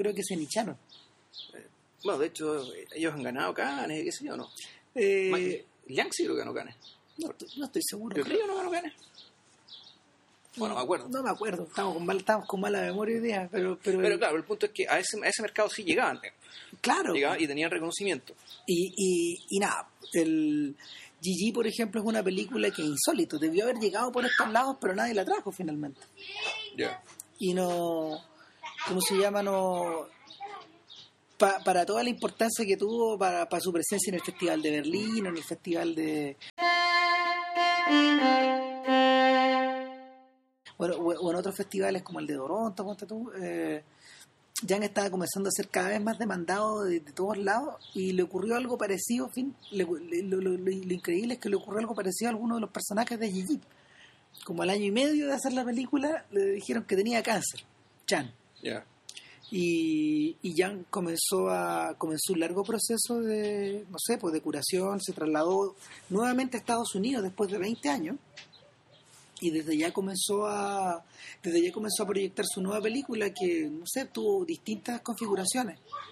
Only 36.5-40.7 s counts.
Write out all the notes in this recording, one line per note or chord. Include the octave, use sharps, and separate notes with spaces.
F4
F4
D4
C4
C4